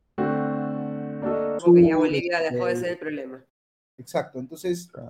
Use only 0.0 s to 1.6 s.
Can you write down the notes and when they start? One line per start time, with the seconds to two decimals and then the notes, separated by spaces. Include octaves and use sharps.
0.18 D3 A3 C4 F#4
1.22 A#3 D4 F#4 A4 D#5